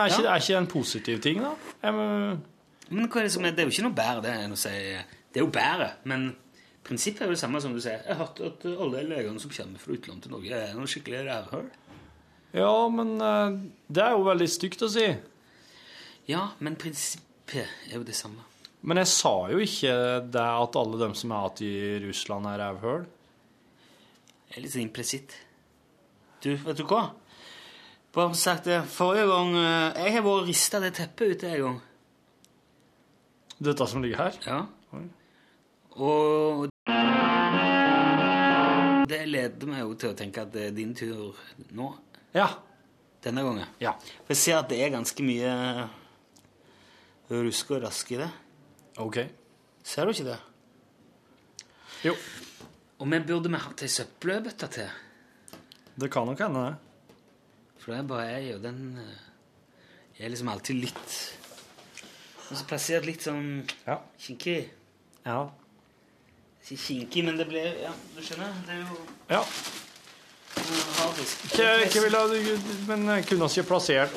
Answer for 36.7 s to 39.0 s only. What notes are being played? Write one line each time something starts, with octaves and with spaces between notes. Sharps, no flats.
A#2 A#3
C4
F3 A#3
F#2 C#4
D#3
F#2 C#4
D3 F3